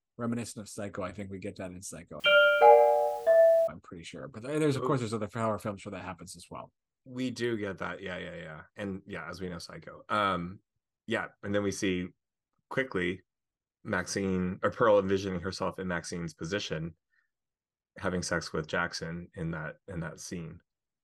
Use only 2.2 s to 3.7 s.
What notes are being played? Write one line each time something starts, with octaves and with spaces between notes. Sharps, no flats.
D5 F6 D7 F7 G7
A#4 D5 F#5 G#5
E5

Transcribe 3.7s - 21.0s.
I'm pretty sure, but there's of course there's other horror films where that happens as well. We do get that. Yeah, yeah, yeah. And yeah, as we know, Psycho. Um, yeah, and then we see quickly Maxine or Pearl envisioning herself in Maxine's position, having sex with Jackson in that in that scene.